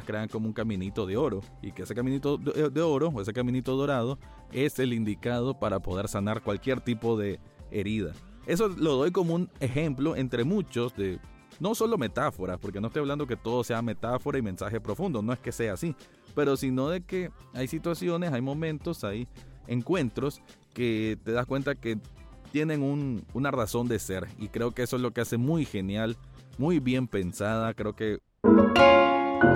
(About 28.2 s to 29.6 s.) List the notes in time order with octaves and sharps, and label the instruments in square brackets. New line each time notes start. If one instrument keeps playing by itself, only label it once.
[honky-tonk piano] G#3 A#3 E4
C#5
[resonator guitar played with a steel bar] C#4 F4 [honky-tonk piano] F7
[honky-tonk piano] F1 F4 F#6